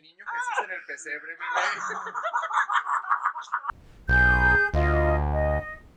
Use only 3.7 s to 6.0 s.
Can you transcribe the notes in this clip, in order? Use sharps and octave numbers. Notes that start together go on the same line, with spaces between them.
B1 G#4 G6
D2 F4 D#5
D#5